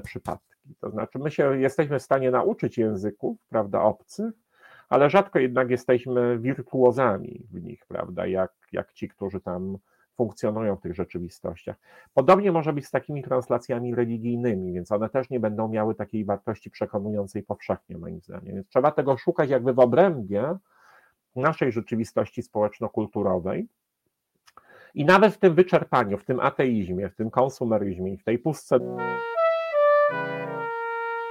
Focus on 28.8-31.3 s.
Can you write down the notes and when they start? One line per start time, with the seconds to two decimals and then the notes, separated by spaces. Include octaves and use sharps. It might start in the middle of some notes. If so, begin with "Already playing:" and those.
Already playing: B2 F#3
28.99 A#4
29.36 E5
29.73 D5
30.09 C#3 E3 G3 B4
30.47 A#4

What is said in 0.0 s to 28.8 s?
przypadki. To znaczy, my się jesteśmy w stanie nauczyć języków, prawda, obcych, ale rzadko jednak jesteśmy wirtuozami w nich, prawda, jak, jak ci, którzy tam funkcjonują w tych rzeczywistościach. Podobnie może być z takimi translacjami religijnymi, więc one też nie będą miały takiej wartości przekonującej powszechnie, moim zdaniem. Więc trzeba tego szukać jakby w obrębie naszej rzeczywistości społeczno-kulturowej, i nawet w tym wyczerpaniu, w tym ateizmie, w tym konsumeryzmie, w tej pustce